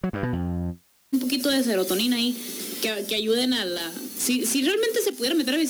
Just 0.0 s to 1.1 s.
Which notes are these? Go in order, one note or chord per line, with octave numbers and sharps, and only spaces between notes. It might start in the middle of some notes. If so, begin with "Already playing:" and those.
F#3
G2
B2
F2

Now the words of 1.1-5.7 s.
un poquito de serotonina ahí, que, que ayuden a la si, si realmente se pudiera meter